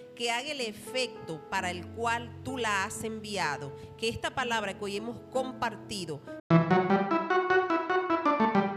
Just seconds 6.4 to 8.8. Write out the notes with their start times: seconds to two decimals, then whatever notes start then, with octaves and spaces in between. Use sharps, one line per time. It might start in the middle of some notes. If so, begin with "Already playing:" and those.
6.50 E3
6.71 F#3
6.90 G3
7.11 E4
7.30 F#4
7.50 F#4
7.70 E4
7.90 F#4
8.10 E4
8.26 D4
8.40 A3
8.55 G3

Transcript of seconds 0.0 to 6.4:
que haga el efecto para el cual tú la has enviado, que esta palabra que hoy hemos compartido